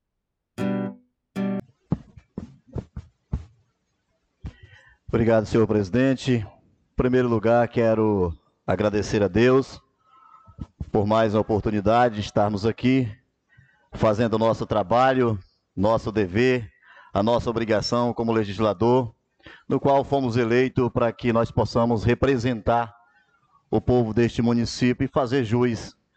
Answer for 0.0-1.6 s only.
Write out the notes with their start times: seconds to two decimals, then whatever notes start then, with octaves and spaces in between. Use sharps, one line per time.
0.58 B2 G3 D4
1.36 B2 G3 D4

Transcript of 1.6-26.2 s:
Obrigado, senhor presidente. Em primeiro lugar, quero agradecer a Deus por mais uma oportunidade de estarmos aqui fazendo o nosso trabalho, nosso dever, a nossa obrigação como legislador, no qual fomos eleitos para que nós possamos representar o povo deste município e fazer juiz